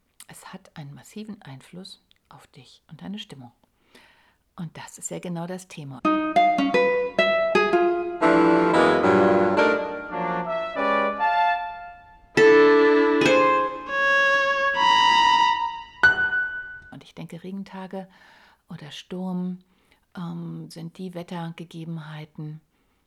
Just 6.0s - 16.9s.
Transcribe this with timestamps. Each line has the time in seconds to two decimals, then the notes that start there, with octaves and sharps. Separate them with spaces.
6.05 D#4
6.36 F5
6.58 C#4
6.74 B4
7.19 E5
7.55 G#4
7.73 F4
8.21 E3 F3 G3 A3 D4 E4
8.73 F#2 E3 G#3 A#3 B3 D#5
9.03 G2 A#2 F#3
9.57 A3 D4 D#4 A#4 D5
10.11 F3 F#3 A#3 C#4 D4
10.47 E5
10.76 G#3 C#4 G4 B4 D5
11.20 F5 A5
12.37 D4 E4 A4
13.21 G#4 C5
13.91 C#5
14.77 A#5 B5
16.03 F#6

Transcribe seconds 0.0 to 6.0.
Es hat einen massiven Einfluss auf dich und deine Stimmung. Und das ist ja genau das Thema.